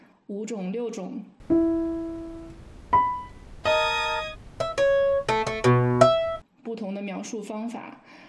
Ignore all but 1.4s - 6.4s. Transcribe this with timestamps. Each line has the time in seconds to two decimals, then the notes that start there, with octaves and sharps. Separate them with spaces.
1.50 E4
2.93 B5
3.65 A#4 D#5 A5 D#6 G#6
4.60 E5
4.78 C#5
5.29 A3
5.47 A3
5.64 B2
6.01 E5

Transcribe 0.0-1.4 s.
五种、六种